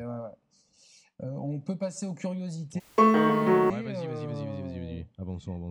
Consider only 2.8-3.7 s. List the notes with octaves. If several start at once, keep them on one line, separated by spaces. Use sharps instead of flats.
A3 C#6
D#3
D#3
F#3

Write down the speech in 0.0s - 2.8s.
Euh, on peut passer aux curiosités.